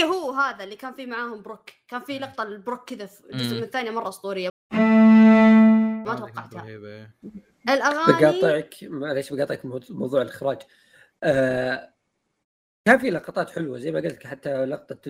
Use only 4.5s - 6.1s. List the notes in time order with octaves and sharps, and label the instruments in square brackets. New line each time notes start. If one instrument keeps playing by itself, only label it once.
[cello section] A3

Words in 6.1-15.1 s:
ما توقعتها رهيبة، إيه. الاغاني بقاطعك معليش بقاطعك مو- موضوع الإخراج آه كان في لقطات حلوة زي ما قلت لك حتى لقطة